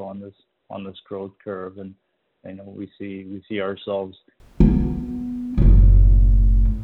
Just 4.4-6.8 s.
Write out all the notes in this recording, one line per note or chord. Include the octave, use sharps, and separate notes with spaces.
B3
F#1 A2